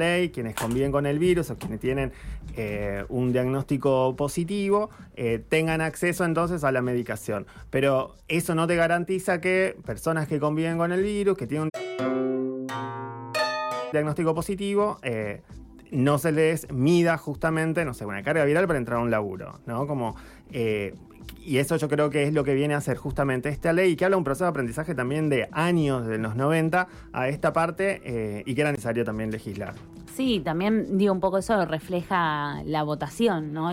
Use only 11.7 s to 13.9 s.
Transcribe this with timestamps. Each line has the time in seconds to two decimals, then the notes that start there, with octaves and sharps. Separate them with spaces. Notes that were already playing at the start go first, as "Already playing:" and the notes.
11.74 F#4 E5
11.99 C3
12.69 A#2
13.35 D#5 A5
13.71 B3